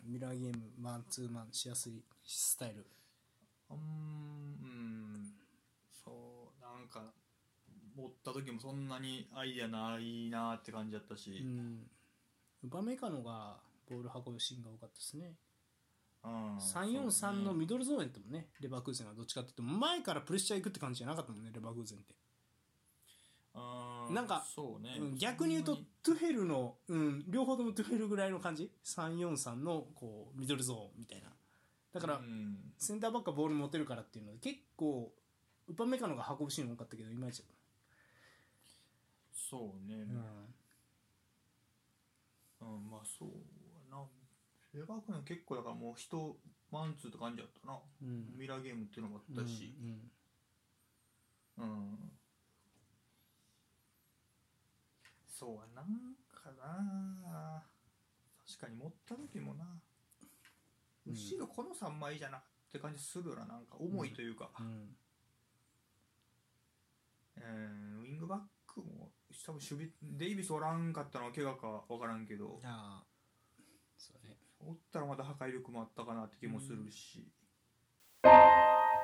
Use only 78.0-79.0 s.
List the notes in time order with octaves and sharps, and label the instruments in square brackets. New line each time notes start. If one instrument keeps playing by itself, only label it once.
[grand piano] C5 D#5 A5 A#5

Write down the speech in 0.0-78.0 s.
ミラーゲームマンツーマンしやすいスタイル。あんうん。そうなんか持った時もそんなにアイデアないなって感じだったし、うん。ウバメカノがボール運ぶシーンが多かったですね。うん。343のミドルゾーンやったもんね。レバークーゼンはどっちかっていうと前からプレッシャー行くって感じじゃなかったもんねレバークーゼンって。う んなんかそうね、うん逆に言うとトゥヘルの、うん、両方ともトゥヘルぐらいの感じ？343のこうミドルゾーンみたいな。だから、うん。センターバックがボール持てるからっていうので結構ウパメカノが運ぶシーン多かったけどいまいちそうね。うん。うん、まあそうやな。レバークーン結構だからもう人マンツーって感じやったな、うん。ミラーゲームっていうのもあったし。うんうん、そうやなんかな。確かに持った時もな。うん。後ろこの3枚じゃなって感じするよな。なんか重いというか、うん。うん、ウィングバックも多分守備デイビスおらんかったのは怪我か分からんけどああそうね。おったらまだ破壊力もあったかなって気もするし、